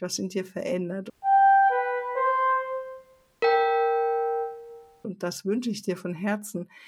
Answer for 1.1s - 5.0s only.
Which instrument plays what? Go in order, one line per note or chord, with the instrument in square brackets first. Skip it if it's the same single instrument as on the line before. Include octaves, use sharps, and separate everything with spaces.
[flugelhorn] G5
B4
C5
[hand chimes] A#4 G5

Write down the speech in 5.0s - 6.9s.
Und das wünsche ich dir von Herzen,